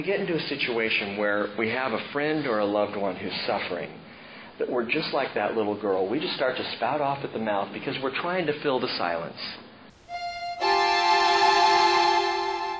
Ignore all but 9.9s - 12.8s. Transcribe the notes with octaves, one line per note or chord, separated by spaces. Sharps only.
F5
F4 G4 G#5 A5 C6 E6